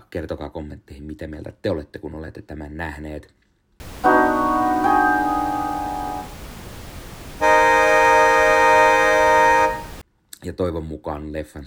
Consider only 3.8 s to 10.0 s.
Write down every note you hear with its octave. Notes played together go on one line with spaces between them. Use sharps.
B3 D4 D#4 F#4
G#4 G5
D#4 A#4 C5 D#5 G#5